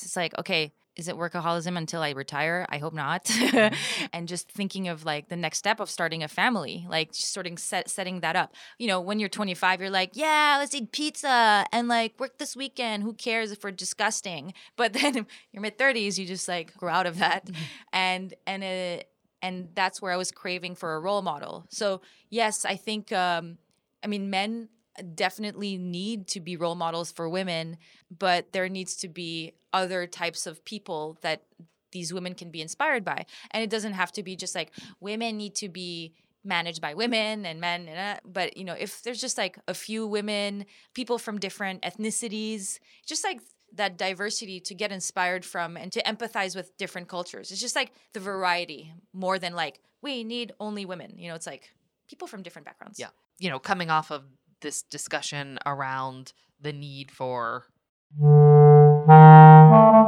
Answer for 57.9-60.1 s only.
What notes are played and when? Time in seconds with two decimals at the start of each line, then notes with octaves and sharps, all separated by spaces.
58.13 D3
59.07 D#3
59.70 A3
59.92 A3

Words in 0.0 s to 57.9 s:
It's like, okay, is it workaholism until I retire? I hope not. and just thinking of like the next step of starting a family, like sort of set, setting that up. You know, when you're 25, you're like, yeah, let's eat pizza and like work this weekend. Who cares if we're disgusting? But then your mid 30s, you just like grow out of that. And, and it, and that's where I was craving for a role model. So yes, I think um, I mean men definitely need to be role models for women, but there needs to be other types of people that these women can be inspired by, and it doesn't have to be just like women need to be managed by women and men and uh, but you know if there's just like a few women people from different ethnicities just like that diversity to get inspired from and to empathize with different cultures. It's just like the variety more than like we need only women. You know, it's like people from different backgrounds. Yeah. You know, coming off of this discussion around the need for